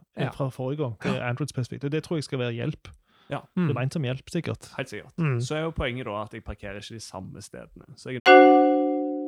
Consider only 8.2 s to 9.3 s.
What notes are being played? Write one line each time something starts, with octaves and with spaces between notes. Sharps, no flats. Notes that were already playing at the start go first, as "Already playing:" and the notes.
D4 F#4 C5 F#5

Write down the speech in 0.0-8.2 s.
Ja. fra forrige gang. Det er Android-spesifikt. Og det tror jeg skal være hjelp. Ja, Mm. Det er ment som hjelp, sikkert. helt sikkert. Mm. Så er jo poenget da at jeg parkerer ikke de samme stedene, så jeg er